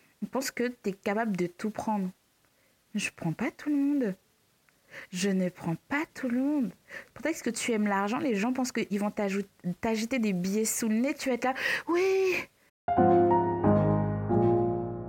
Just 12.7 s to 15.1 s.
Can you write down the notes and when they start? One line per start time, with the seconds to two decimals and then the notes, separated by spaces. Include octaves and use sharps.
12.88 F5
12.97 G#2 F3 C4 F4 F#5
13.31 A#5
13.63 G#1 G#2 D#3 G#3 D#4
14.29 A#2 F3 G#3